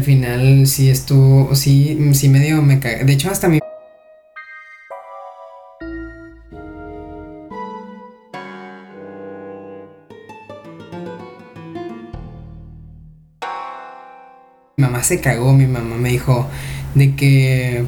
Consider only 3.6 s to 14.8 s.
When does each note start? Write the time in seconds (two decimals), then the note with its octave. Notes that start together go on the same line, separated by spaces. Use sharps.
3.61 D#5
4.36 D#6 G6 A#6 C7
4.90 C#5 E5 F#5 G5 B5 D6
5.80 A1 E4 F6 A#6
6.52 F1 D#2 D#4 G#4 A#4 F5
7.51 G3 A3 A4 B4 B5
8.34 F#2 G3 C#5 F#5
8.89 G2 D#3 E3 G#3
10.10 A#4
10.29 A5
10.49 D5
10.64 E3
10.80 A#4
10.92 F3
11.06 B4
11.19 F#4
11.39 B3
11.56 E3
11.75 F4
11.89 A#3
12.13 D#1
13.42 E3 F#3 C4